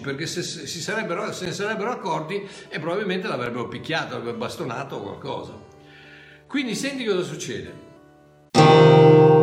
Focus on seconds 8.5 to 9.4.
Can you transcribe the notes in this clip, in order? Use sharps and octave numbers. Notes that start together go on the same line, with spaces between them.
F2 C3 D#3